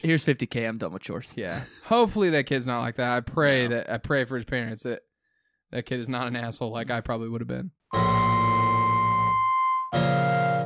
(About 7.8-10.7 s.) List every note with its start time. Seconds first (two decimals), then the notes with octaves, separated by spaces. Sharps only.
7.93 A#1 A2 C6
9.93 A#2 C#3 F3 F5